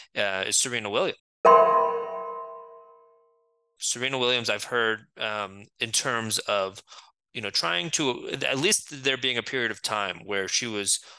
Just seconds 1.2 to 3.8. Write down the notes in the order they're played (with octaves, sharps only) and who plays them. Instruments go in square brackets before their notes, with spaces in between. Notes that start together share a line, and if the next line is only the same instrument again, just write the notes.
[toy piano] A#4 E5 G5 B5 C6